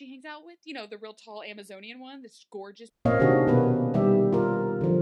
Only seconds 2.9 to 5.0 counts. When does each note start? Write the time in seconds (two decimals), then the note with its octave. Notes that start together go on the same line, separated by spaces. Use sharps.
3.05 A#2 A#3 C4 C#5 D#5 F5
3.19 C3 D#3 C#4 D4 F#4 G#4
3.47 B2 A#3 B3 B4
3.94 D#3 G3 G4 E5
4.33 F4 A#4
4.81 D3 F3